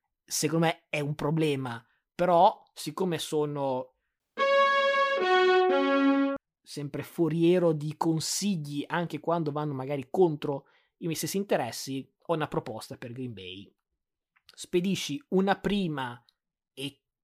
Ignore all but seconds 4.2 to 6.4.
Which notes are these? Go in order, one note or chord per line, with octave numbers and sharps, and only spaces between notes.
C#5
F#4
C#4